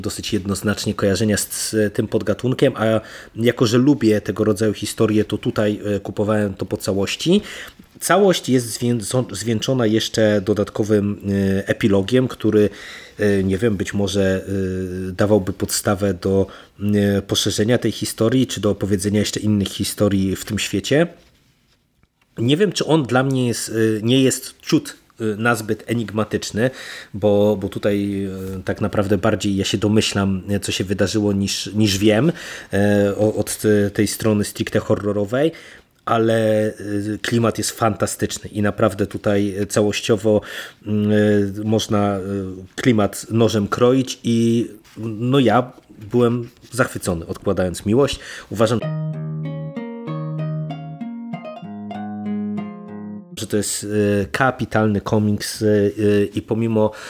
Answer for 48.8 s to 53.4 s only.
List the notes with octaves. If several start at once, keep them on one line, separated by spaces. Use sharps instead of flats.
D#3 D#5
D#2
C#4
A#3
D#3 C#5
D#2 D#5
C#4 F5
A#3
F3 F5
D#5
F5
G#2
F5
G#2 F#5
G#3
F3 F5
G#2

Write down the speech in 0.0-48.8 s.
dosyć jednoznacznie kojarzenia z tym podgatunkiem, a jako, że lubię tego rodzaju historie, to tutaj kupowałem to po całości. Całość jest zwieńczona jeszcze dodatkowym epilogiem, który nie wiem, być może dawałby podstawę do poszerzenia tej historii, czy do opowiedzenia jeszcze innych historii w tym świecie. Nie wiem, czy on dla mnie jest, nie jest ciut nazbyt enigmatyczny, bo, bo tutaj tak naprawdę bardziej ja się domyślam, co się wydarzyło, niż, niż wiem od tej strony stricte horrorowej ale klimat jest fantastyczny i naprawdę tutaj całościowo można klimat nożem kroić i no ja byłem zachwycony, odkładając miłość. Uważam,